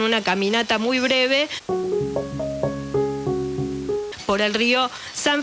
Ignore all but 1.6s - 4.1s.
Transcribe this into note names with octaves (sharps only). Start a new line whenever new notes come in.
F#3 F#4
F#4
G#4
C#2
C#5
C#2
D#5
C#2 C#5
C#2 G#4
C#2 F#4
C#2 F#4
G#4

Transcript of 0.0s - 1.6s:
una caminata muy breve